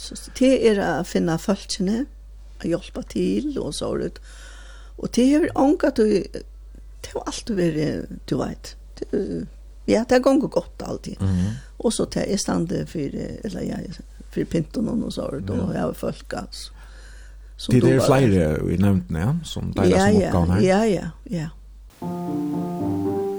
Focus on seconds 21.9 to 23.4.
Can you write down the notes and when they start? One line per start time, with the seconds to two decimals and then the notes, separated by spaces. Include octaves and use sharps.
22.02 F3
22.27 D3
22.53 F3
22.80 G2
23.05 G3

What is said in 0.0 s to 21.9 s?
Det är att finna folkene och hjälpa till och så ut. Och det är ankat du det har alltid varit, du vet. Ja, det har gått gott alltid. Mm Och så tar jag stande för eller jag för pinton och så har då har jag folk alltså. Så det är fler i nämnden ja som delar ja, som uppgåvan här. Ja ja ja.